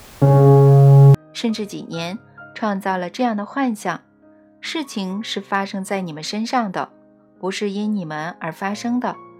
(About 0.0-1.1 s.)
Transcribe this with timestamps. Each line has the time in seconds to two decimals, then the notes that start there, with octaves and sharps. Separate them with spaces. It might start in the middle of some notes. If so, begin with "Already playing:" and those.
0.22 C#3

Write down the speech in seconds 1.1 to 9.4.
甚至几年，创造了这样的幻象。事情是发生在你们身上的，不是因你们而发生的，